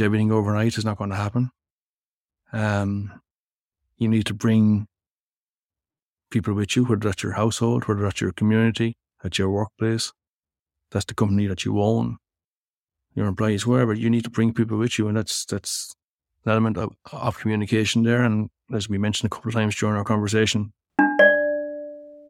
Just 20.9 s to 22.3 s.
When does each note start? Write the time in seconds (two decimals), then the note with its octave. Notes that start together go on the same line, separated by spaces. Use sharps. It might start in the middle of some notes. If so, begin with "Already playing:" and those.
20.99 D4
21.19 D5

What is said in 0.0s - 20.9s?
everything overnight, it's not going to happen. Um, you need to bring people with you, whether that's your household, whether that's your community, at your workplace, that's the company that you own, your employees, wherever. You need to bring people with you, and that's that's an element of, of communication there. And as we mentioned a couple of times during our conversation,